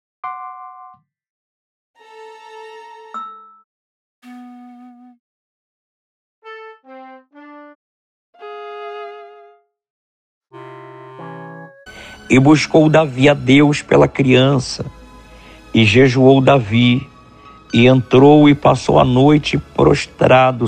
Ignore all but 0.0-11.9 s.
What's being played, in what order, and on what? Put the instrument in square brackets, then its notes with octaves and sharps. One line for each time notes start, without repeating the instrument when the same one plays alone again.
[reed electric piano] F#5 C6 D6
[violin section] A4 A#5
[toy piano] E6
[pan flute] B3
[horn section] A4
C4
D4
[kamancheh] G#4 F5
[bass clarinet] C3 [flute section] E4 F4 D#5
[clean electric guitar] E3 C#4 [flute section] C#5